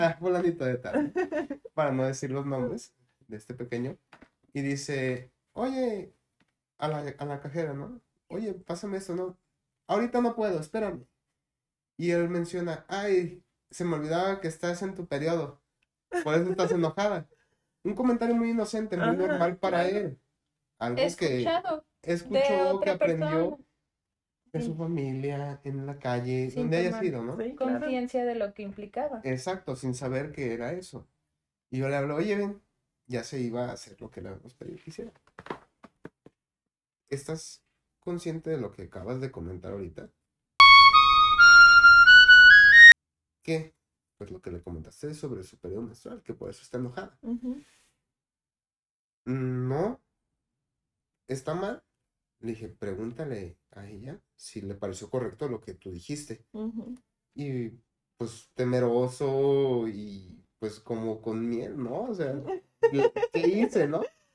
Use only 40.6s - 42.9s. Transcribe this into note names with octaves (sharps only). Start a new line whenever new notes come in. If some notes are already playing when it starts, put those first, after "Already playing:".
Already playing: C#6
D#6
F6
F6
F#6
F#6
G#6
A#6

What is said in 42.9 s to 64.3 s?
¿Qué? Pues lo que le comentaste sobre su periodo menstrual, que por eso está enojada. "Mm, No, está mal. Le dije, pregúntale a ella si le pareció correcto lo que tú dijiste. Y pues temeroso y pues como con miel, ¿no? O sea, ¿qué qué hice, no?